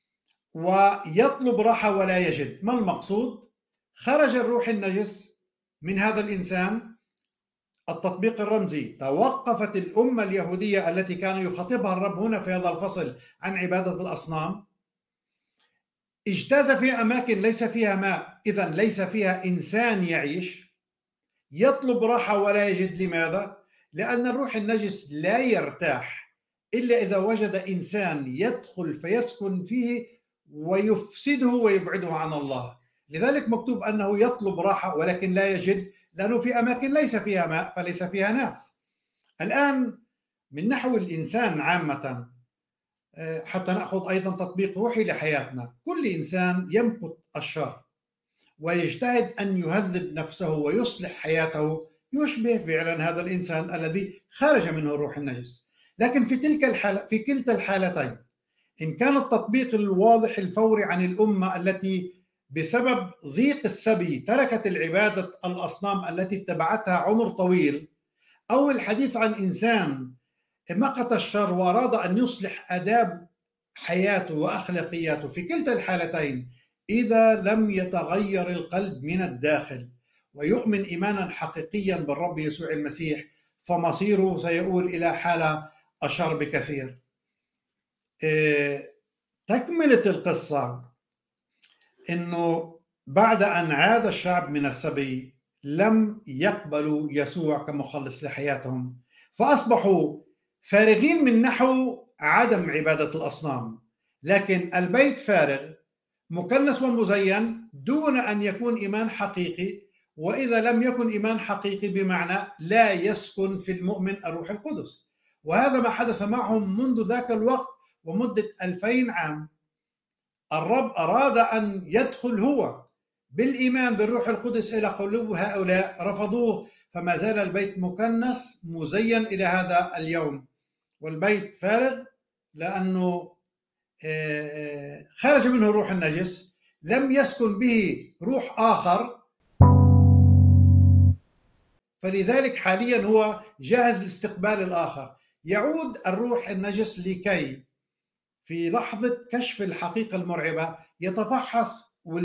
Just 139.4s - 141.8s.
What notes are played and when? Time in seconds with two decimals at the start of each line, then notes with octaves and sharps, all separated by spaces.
139.60 F#2 C#3 G3 B3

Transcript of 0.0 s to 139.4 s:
ويطلب راحة ولا يجد. ما المقصود؟ خرج الروح النجس من هذا الإنسان التطبيق الرمزي. توقفت الأمة اليهودية التي كان يخاطبها الرب هنا في هذا الفصل عن عبادة الأصنام. اجتاز في أماكن ليس فيها ماء إذا ليس فيها إنسان يعيش. يطلب راحة ولا يجد. لماذا؟ لأن الروح النجس لا يرتاح إلا إذا وجد إنسان يدخل فيسكن فيه ويفسده ويبعده عن الله. لذلك مكتوب أنه يطلب راحة ولكن لا يجد. لأنه في أماكن ليس فيها ماء فليس فيها ناس. الآن من نحو الإنسان عامة آه، حتى نأخذ أيضا تطبيق روحي لحياتنا كل إنسان يمقت الشر ويجتهد أن يهذب نفسه ويصلح حياته يشبه فعلا هذا الإنسان الذي خرج منه الروح النجس. لكن في تلك الحالة في كلتا الحالتين إن كان التطبيق الواضح الفوري عن الأمة التي بسبب ضيق السبي تركت العبادة الأصنام التي اتبعتها عمر طويل. أو الحديث عن إنسان مقت الشر وأراد أن يصلح آداب حياته وأخلاقياته في كلتا الحالتين إذا لم يتغير القلب من الداخل ويؤمن إيمانا حقيقيا بالرب يسوع المسيح فمصيره سيؤول إلى حالة أشر بكثير. إيه، تكملة القصة. إنه بعد أن عاد الشعب من السبي لم يقبلوا يسوع كمخلص لحياتهم فأصبحوا فارغين من نحو عدم عبادة الأصنام. لكن البيت فارغ مكنس ومزين دون أن يكون إيمان حقيقي وإذا لم يكن إيمان حقيقي بمعنى لا يسكن في المؤمن الروح القدس. وهذا ما حدث معهم منذ ذاك الوقت ومدة ألفين عام. الرب أراد أن يدخل هو بالإيمان بالروح القدس إلى قلوب هؤلاء رفضوه فما زال البيت مكنس مزين إلى هذا اليوم. والبيت فارغ لأنه آه، آه، خرج منه الروح النجس لم يسكن به روح آخر